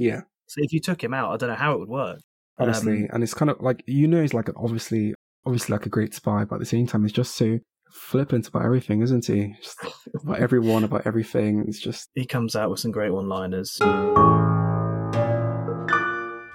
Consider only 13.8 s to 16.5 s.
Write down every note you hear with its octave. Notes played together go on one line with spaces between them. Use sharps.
G2 G#4 F6
A1 C#6
A#2
A#4
D6 F#6 A6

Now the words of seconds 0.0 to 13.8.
yeah, So if you took him out, I don't know how it would work. honestly. Um, and it's kind of like, you know, he's like obviously, obviously like a great spy, but at the same time, he's just so flippant about everything, isn't he? Just about everyone, about everything. It's just, he comes out with some great one-liners.